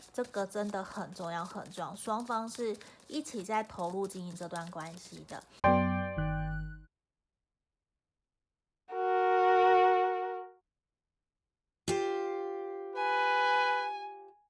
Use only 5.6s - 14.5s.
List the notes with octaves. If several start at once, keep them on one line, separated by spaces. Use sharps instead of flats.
F#2 F#3 B3 D5 G5 C6
G1 D#3 F#6
F#4 A#4
F4 G4 C5
B4 G#5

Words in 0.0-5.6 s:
这个真的很重要，很重要。双方是一起在投入经营这段关系的。